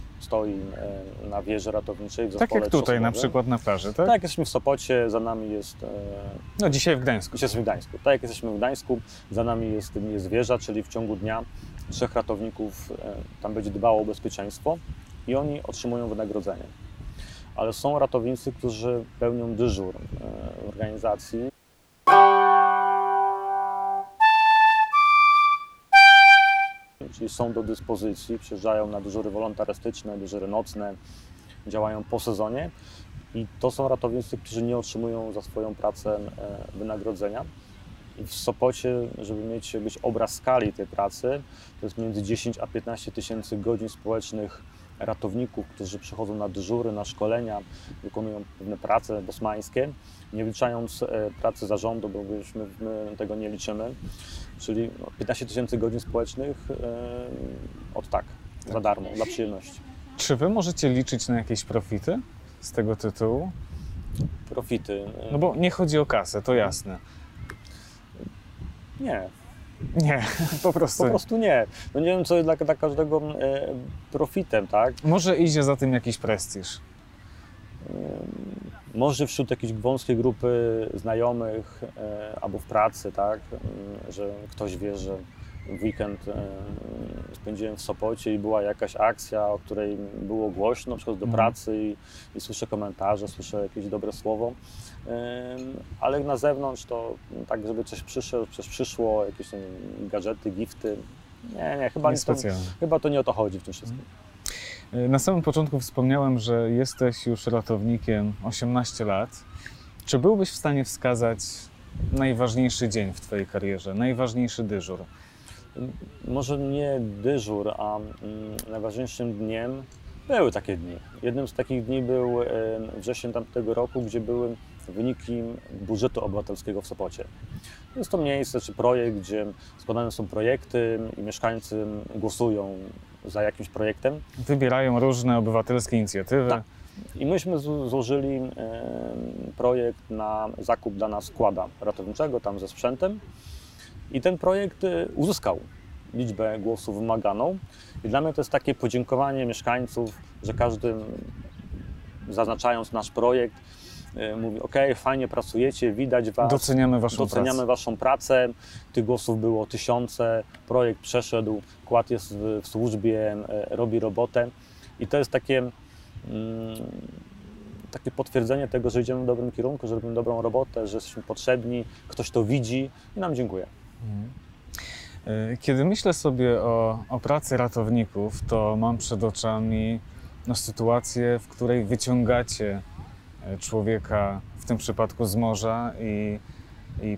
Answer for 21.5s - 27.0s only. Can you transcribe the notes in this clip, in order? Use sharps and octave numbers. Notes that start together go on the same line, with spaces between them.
G3 F#5 G5 C#6
A5
D6
G5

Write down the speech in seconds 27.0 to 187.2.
czyli są do dyspozycji, przyjeżdżają na dyżury wolontarystyczne, dyżury nocne, działają po sezonie i to są ratownicy, którzy nie otrzymują za swoją pracę e, wynagrodzenia. I w Sopocie, żeby mieć jakiś obraz skali tej pracy, to jest między 10 a 15 tysięcy godzin społecznych ratowników, którzy przychodzą na dyżury, na szkolenia, wykonują pewne prace bosmańskie, nie wliczając e, pracy zarządu, bo już my, my tego nie liczymy, czyli no, 15 tysięcy godzin społecznych e, od tak, za darmo, dla przyjemności. Czy wy możecie liczyć na jakieś profity z tego tytułu? Profity. e, No bo nie chodzi o kasę, to jasne. Nie, Nie, po prostu. po prostu nie. No nie wiem, co jest dla, dla każdego e, profitem, tak? Może idzie za tym jakiś prestiż. Może wśród jakiejś wąskiej grupy znajomych e, albo w pracy, tak, mm, że ktoś wie, że w weekend e, spędziłem w Sopocie i była jakaś akcja, o której było głośno, przychodzę do Mhm. pracy i, i słyszę komentarze, słyszę jakieś dobre słowo, E, ale na zewnątrz to tak, żeby coś przyszło, coś przyszło jakieś wiem, gadżety, gifty, nie, nie, chyba, nie to, chyba to nie o to chodzi w tym wszystkim. Na samym początku wspomniałem, że jesteś już ratownikiem 18 lat. Czy byłbyś w stanie wskazać najważniejszy dzień w Twojej karierze, najważniejszy dyżur? może nie dyżur, a mm, najważniejszym dniem były takie dni. Jednym z takich dni był e, wrzesień tamtego roku, gdzie były wyniki budżetu obywatelskiego w Sopocie. Jest to miejsce czy projekt, gdzie składane są projekty i mieszkańcy głosują za jakimś projektem. Wybierają różne obywatelskie inicjatywy. Tak. I myśmy złożyli projekt na zakup dla nas składa ratowniczego, tam ze sprzętem. I ten projekt e, uzyskał liczbę głosów wymaganą. I dla mnie to jest takie podziękowanie mieszkańców, że każdy zaznaczając nasz projekt, y, mówi: OK, fajnie pracujecie, widać Was. Doceniamy Waszą Doceniamy pracę. Waszą pracę. Tych głosów było tysiące, projekt przeszedł, kład jest w, w służbie, e, robi robotę. I to jest takie, mm, takie potwierdzenie tego, że idziemy w dobrym kierunku, że robimy dobrą robotę, że jesteśmy potrzebni, ktoś to widzi i nam dziękuję. Y, Kiedy myślę sobie o, o pracy ratowników, to mam przed oczami no, sytuację, w której wyciągacie e, człowieka, w tym przypadku z morza, i, i